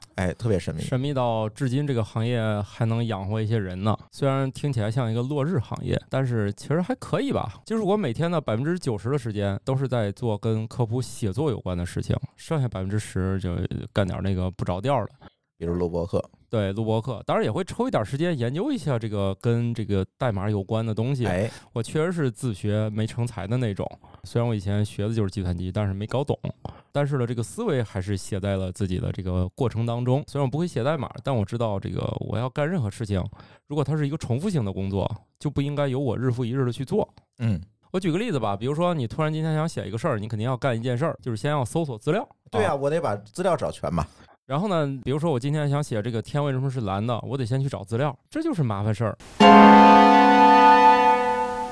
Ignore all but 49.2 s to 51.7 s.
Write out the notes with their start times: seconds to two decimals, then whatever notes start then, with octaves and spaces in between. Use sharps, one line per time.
49.40 G#3 B3 C#4 F4 C5 A5